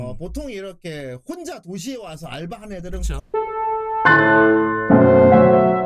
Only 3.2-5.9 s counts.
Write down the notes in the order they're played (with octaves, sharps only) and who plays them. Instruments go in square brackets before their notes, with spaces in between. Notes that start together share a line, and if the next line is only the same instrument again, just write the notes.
[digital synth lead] A4
[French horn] A2 [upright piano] C6 F#6 A6
[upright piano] F#2 B2 [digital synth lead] A3 [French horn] C5
[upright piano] F#3 C#5 F#5 [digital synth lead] E5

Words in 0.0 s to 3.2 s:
어, 보통 이렇게 혼자 도시에 와서 알바하는 애들은 그쵸.